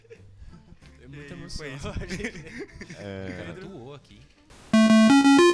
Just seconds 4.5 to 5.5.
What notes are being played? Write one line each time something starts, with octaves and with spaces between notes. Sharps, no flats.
A3
A3
C#4
C#4
F4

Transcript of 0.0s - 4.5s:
É muita emoção. foi isso. O cara É, atuou aqui.